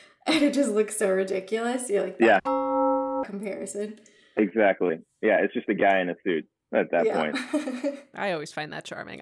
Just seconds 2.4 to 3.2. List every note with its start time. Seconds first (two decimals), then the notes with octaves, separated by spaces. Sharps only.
2.45 C#4 C5 G#5 A#5 E6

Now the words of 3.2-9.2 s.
comparison. Exactly. Yeah, it's just a guy in a suit at that yeah. point. I always find that charming.